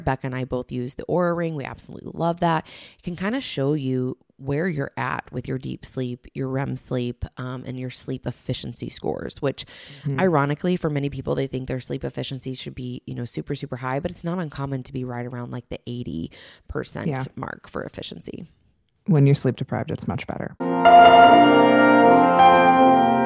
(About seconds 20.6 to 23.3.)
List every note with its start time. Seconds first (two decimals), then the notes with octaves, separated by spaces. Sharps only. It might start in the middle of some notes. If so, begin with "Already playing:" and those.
Already playing: A#2 F3 C4 A#4
20.85 F5
21.05 F5
21.24 C3 A#3 D4 A#4 F5
22.00 F2 F3 C4
22.39 G5
22.78 F2 C3 A#3 G4 A#4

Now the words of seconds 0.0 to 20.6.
Becca and I both use the Oura Ring. We absolutely love that. It can kind of show you where you're at with your deep sleep, your REM sleep, um, and your sleep efficiency scores. Which, ironically, for many people, they think their sleep efficiency should be, you know, super super high, but it's not uncommon to be right around like the eighty percent Yeah. mark for efficiency. When you're sleep deprived, it's much better.